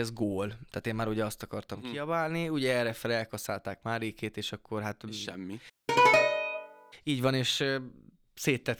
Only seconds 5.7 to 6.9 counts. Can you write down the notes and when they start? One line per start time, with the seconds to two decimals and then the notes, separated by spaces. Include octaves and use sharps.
5.89 A#4
5.97 B4
6.05 A4
6.13 D#5